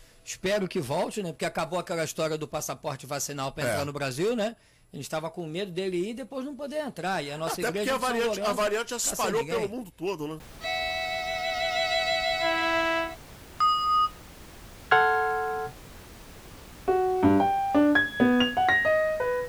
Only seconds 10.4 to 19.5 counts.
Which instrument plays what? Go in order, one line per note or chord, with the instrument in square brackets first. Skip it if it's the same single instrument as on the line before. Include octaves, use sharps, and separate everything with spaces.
[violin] E5 F#5
[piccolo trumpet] E4
[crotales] D#6
[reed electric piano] A4 F#5 C6 F6 G#6
[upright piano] F#4
G2
G5
D4
G#6
B3
F7
F#5
A#6
D#5
B4